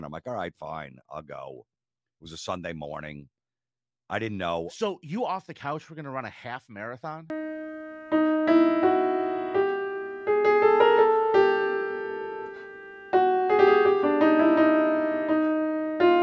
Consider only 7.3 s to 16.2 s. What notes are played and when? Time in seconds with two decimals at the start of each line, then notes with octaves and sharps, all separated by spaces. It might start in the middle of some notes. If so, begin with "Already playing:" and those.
Already playing: D#4
8.12 D#4
8.47 E4
8.83 F#4
9.54 G4
10.27 G#4
10.45 G#4
10.62 A4
10.80 A#4
10.98 A4
11.34 G4
13.13 F#4
13.49 G#4
13.59 G4
13.67 G#4
13.85 G4
14.03 D4
14.21 D#4
14.39 E4
14.57 D#4
15.29 D#4
16.00 F4